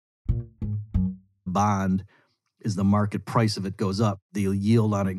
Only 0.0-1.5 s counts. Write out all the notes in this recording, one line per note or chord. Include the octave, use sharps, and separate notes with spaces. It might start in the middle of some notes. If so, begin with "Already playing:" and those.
A#2
G#2
F#2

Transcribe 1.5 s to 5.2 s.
bond, is the market price of it goes up, the yield on it